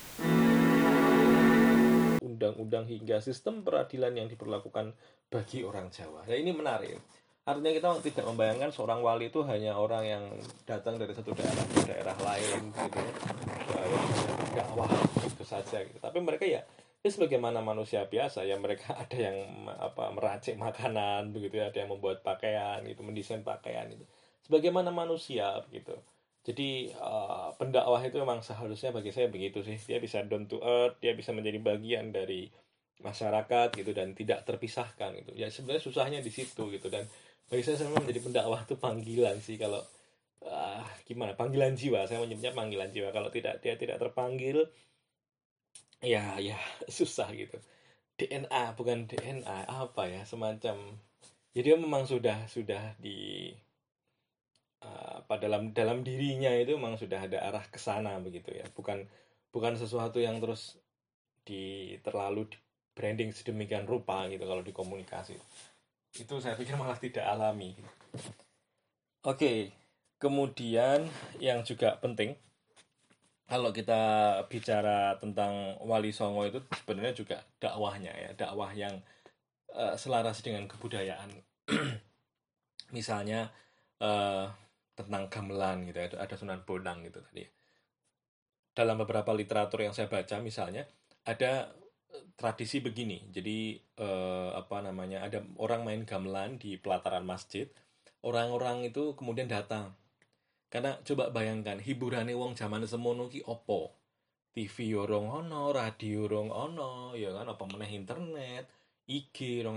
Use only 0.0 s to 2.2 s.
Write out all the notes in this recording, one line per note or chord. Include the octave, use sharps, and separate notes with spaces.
D3 E3 A#3 C#4 F#4 A4